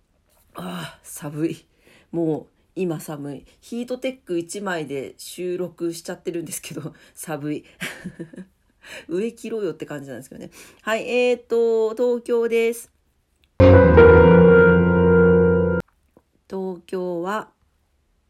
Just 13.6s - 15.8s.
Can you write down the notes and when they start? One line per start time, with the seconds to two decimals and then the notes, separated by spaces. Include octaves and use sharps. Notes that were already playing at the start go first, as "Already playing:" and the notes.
Already playing: F#2 C5
13.73 B4
13.86 E2
13.97 A#4
14.22 F2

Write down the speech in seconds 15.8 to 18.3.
東京は、